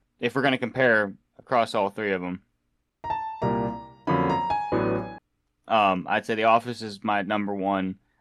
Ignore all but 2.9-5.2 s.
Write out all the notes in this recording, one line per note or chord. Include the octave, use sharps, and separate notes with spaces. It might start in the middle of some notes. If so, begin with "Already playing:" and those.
A#5
A5
C2 A#2 G3 A#3 A#5
F2 D3 F#3 A#3 C#4 B5
A#5
G#5
A1 A2 F#3 B3 D4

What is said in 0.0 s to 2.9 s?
if we're going to compare across all three of them,